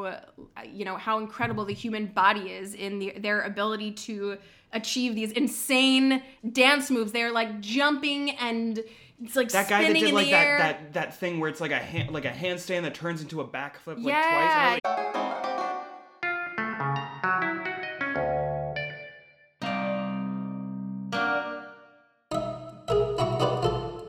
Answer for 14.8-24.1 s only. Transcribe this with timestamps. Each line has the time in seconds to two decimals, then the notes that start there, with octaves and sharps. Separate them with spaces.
14.84 A3 A4 C#5 F#5 G5
14.97 G#4
15.14 E3 G#3 C4 D#4 F#4
15.31 F5 F#5
15.44 C4 G4
15.58 D4 F#4
16.23 F4
16.58 A3
16.80 C#3
16.96 A#5
17.24 F#3
17.42 E4
17.65 F#4
17.83 D#5
18.01 C#4
18.16 D2
18.76 D5
19.62 C3 G3 D#4 D5 F5
21.12 A#3 D4 F#4
22.32 D#4 E5
22.88 G#4 A#4 E5
23.18 E4 F#4 E5 A#5 C#6
23.40 D#4 F#4 G4 B4 C5 D5
23.63 F4 A4 A5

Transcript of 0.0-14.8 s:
uh, you know how incredible the human body is in the, their ability to achieve these insane dance moves. They're like jumping and it's like that guy that did like that, that that thing where it's like a hand, like a handstand that turns into a backflip like yeah, twice.